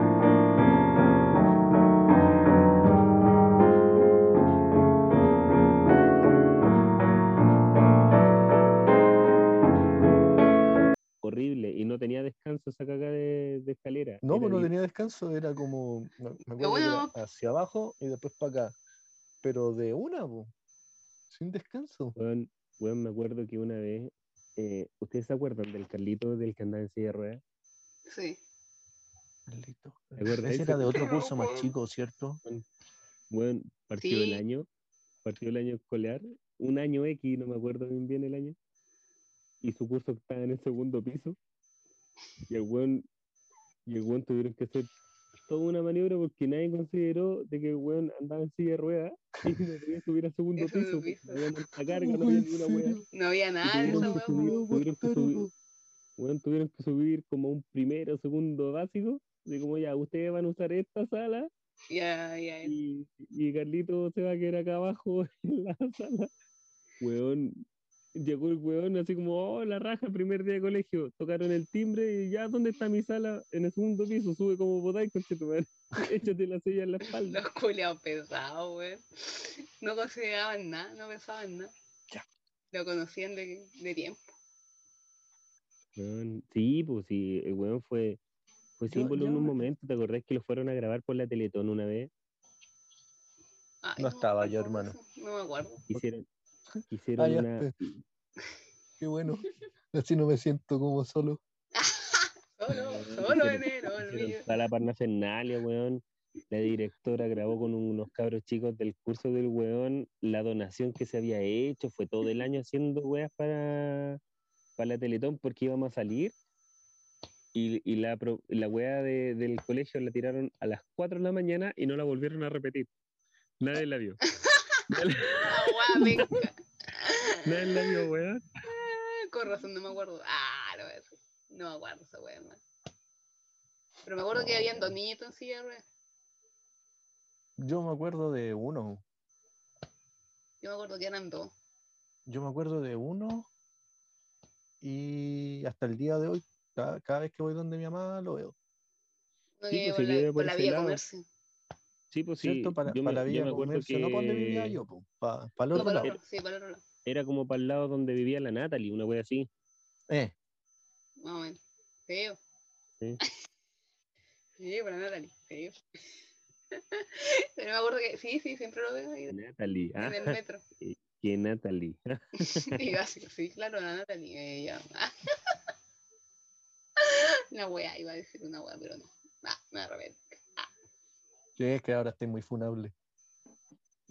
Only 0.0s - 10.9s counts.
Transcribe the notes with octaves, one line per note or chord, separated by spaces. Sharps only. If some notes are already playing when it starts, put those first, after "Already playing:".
Already playing: A2 F3 A#3 D4
A2 F3 A#3 D4
E2 C3 F3 A#3 C#4
E2 C3 F3 A#3 C#4
D#3 F#3 A3
D#3 F#3 A3
F2 D3 F#3 B3 D#4
F2 D3 F#3 B3 D#4
G#2 D#3 G3
G#2 D#3 G3
G#3 C4 F4
G#3 C4 F4
F2 C#3 F3 A3
F2 C#3 F3 A3
E2 C#3 F3 A#3
E2 C#3 F3 A#3
C#3 E3 A3 D4 F#4
C#3 E3 A3 D4 F#4
A2 F#3 A#3
A2 F#3 A#3
A#2 F3 A3 D4
A#2 F3 A3 D4
F#3 B3 E4 A4 D5
F#3 B3 E4 A4 D5
G#3 C4 D#4
G#3 C4 D#4
F2 C#3 E3 A3
F2 C#3 E3 A3
E3 A3 C#4
E3 A3 C#4